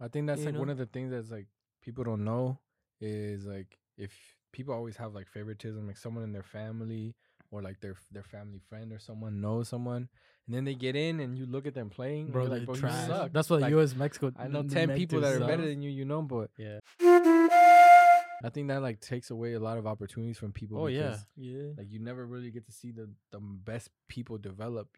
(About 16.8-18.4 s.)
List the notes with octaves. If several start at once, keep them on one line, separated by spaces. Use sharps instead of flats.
F4
E4
F5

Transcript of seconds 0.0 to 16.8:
I think that's You like one of the things that's like people don't know is like if people always have like favoritism, like someone in their family or like their their family friend or someone knows someone, and then they get in and you look at them playing, bro, like, bro, trash. you suck. That's what Like, U.S. Mexico. I know ten people that are suck. better than you, you know, but Yeah.